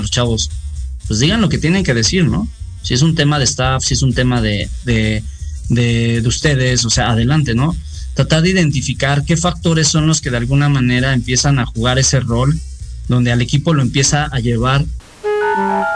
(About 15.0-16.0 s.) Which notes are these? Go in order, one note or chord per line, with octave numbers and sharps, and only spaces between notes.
G#4
A5 A#5 F#6
G3
E5 G#5
F6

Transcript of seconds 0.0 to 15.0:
los chavos, pues digan lo que tienen que decir, ¿no? Si es un tema de staff, si es un tema de, de, de, ustedes, o sea, adelante, ¿no? Tratar de identificar qué factores son los que de alguna manera empiezan a jugar ese rol, donde al equipo lo empieza a llevar